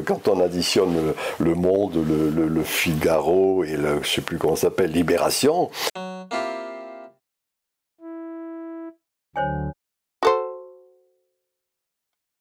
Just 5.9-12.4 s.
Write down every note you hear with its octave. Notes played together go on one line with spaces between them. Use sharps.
F#3
A#3 C4 E4 F4 G4
E4
D2 D3 F#3 C5 C#5 G#5
F#4 A4 C5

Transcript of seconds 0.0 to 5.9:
quand on additionne le, Monde, le, Figaro et le, je sais plus comment s'appelle, Libération,